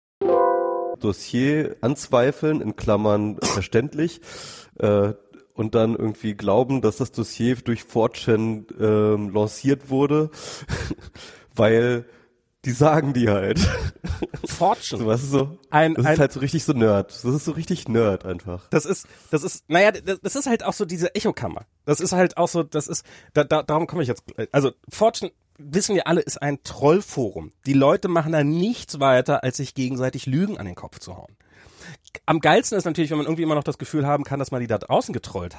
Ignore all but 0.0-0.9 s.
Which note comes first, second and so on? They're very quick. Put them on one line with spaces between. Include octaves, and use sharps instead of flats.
G4 F4 C5 B4